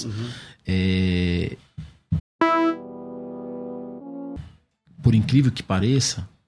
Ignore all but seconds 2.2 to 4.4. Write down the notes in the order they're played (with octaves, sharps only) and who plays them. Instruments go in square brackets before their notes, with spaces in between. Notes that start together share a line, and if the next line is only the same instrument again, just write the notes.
[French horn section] E2 B2 G3 B3 [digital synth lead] E4
[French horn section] F3 A#3 C#4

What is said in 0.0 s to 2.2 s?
Uhum. É,